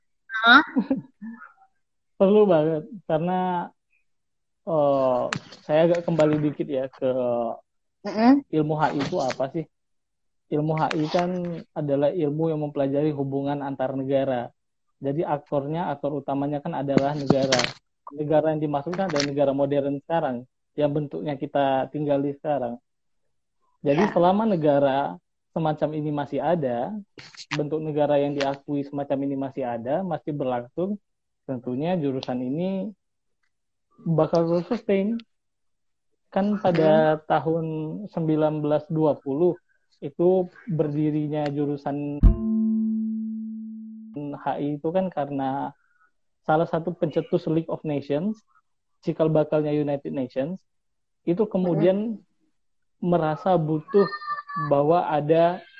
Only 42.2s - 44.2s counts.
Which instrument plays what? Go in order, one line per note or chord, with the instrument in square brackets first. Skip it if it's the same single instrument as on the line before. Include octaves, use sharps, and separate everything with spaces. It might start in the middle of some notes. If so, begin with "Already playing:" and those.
[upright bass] A3 F4